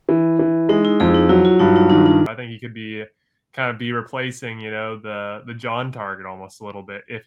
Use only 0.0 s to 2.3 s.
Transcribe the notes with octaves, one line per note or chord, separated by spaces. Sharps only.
E3
E3
G#3 D#4
E4
F2 G#4
D#4
F#3 E4
F4
G2 D#4
D#4
D#3 D4
D4